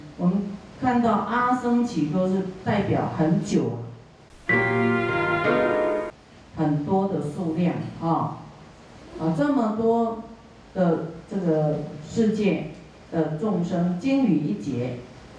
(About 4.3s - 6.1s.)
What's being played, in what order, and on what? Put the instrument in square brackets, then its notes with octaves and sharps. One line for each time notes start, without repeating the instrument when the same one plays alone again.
[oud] A#2 [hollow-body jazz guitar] F#3 A#3 G4 [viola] F4 [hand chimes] B6
[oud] G2 D#3
[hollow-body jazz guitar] G#3 B3 F#4 [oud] D4 D#4 A4